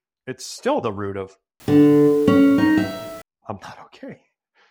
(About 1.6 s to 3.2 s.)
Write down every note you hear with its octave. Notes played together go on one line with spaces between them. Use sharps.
D3
C#4
D#4
E5